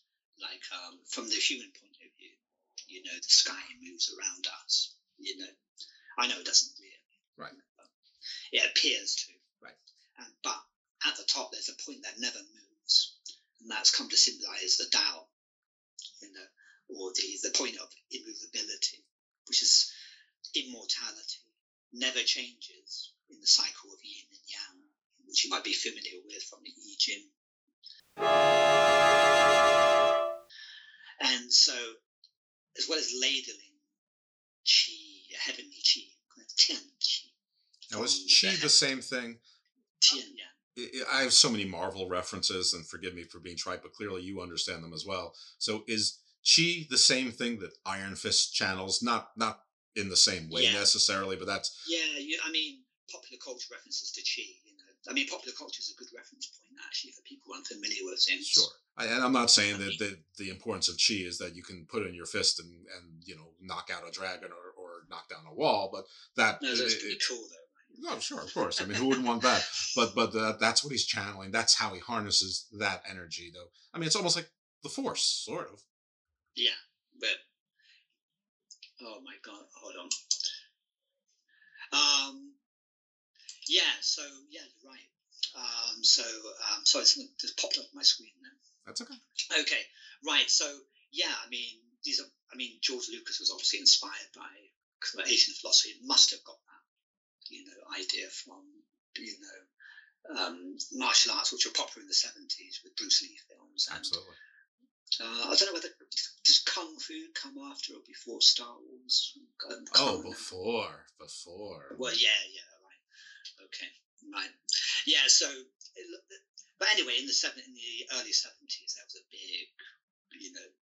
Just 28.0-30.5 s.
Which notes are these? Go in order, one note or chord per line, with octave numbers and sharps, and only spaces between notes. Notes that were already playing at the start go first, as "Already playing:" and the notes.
F4 G#4 D5 E5